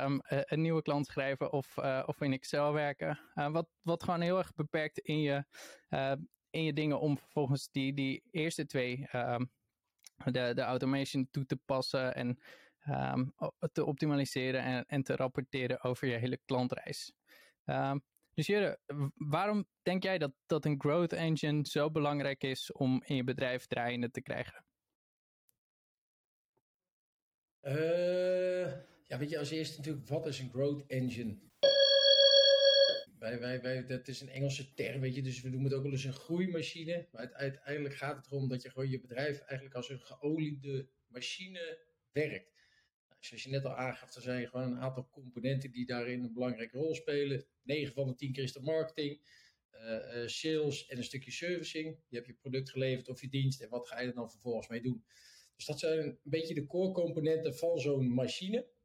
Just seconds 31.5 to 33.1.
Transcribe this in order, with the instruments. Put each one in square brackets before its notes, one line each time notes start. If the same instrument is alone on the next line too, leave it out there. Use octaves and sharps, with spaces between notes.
[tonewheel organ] C#5